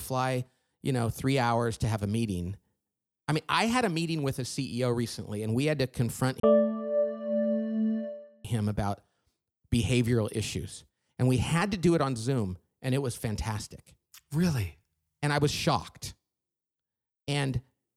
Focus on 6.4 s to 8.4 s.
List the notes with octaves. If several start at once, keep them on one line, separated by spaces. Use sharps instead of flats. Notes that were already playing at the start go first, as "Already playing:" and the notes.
A3 D5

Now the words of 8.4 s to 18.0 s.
him about behavioral issues. And we had to do it on Zoom and it was fantastic Really? and I was shocked. And